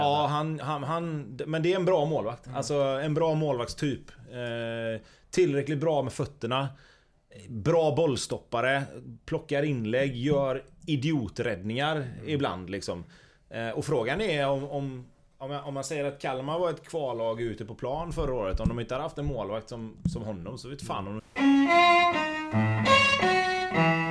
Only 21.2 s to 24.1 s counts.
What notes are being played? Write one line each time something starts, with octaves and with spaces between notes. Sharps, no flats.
C#4
F4
D#4
A2
C#5
F#4
E3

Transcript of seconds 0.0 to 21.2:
Ja, han, han, han... Men det är en bra målvakt. Alltså en bra målvaktstyp. Eh, tillräckligt bra med fötterna. Bra bollstoppare. Plockar inlägg, gör idioträddningar ibland liksom. Eh, och frågan är om... om om, jag, om man säger att Kalmar var ett kvallag ute på plan förra året, om de inte hade haft en målvakt som, som honom så vet fan om de